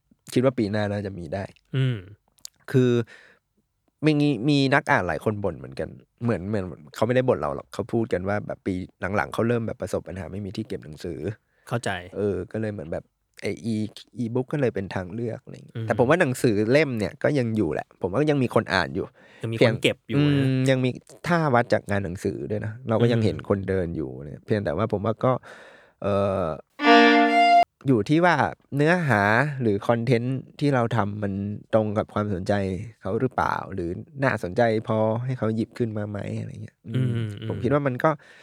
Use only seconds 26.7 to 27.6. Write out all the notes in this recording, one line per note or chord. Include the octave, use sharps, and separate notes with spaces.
A#3 D4
F5